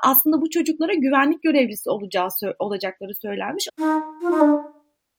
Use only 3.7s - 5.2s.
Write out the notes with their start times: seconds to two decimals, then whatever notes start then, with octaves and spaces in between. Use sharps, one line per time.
3.79 D#4
4.21 F4
4.31 D#4
4.40 D4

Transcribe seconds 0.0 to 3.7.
Aslında bu çocuklara güvenlik görevlisi olacağı olacakları söylenmiş.